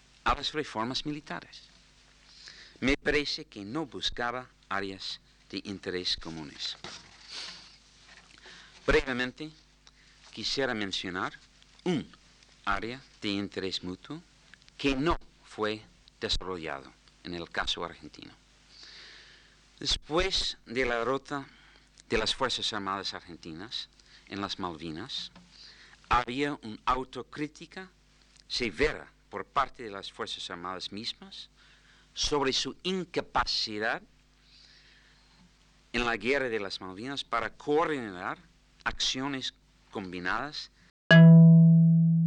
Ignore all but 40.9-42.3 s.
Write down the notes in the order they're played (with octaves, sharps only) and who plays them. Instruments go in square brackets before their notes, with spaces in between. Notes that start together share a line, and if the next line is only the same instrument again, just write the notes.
[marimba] E3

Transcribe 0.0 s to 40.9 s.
a las reformas militares. Me parece que no buscaba áreas de interés comunes. Brevemente, quisiera mencionar un área de interés mutuo que no fue desarrollado en el caso argentino. Después de la derrota de las Fuerzas Armadas Argentinas en las Malvinas, había una autocrítica severa por parte de las Fuerzas Armadas mismas sobre su incapacidad en la guerra de las Malvinas para coordinar acciones combinadas